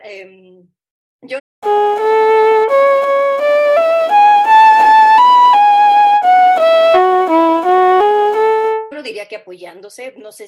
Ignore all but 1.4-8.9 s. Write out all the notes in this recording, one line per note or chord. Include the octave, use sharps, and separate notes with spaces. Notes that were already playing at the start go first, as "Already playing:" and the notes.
G#4
A4
C#5
C#5
D5
E5
G#5
A5
A5
B5
G#5
F#5
E5
F#4
E4
F#4
G#4
A4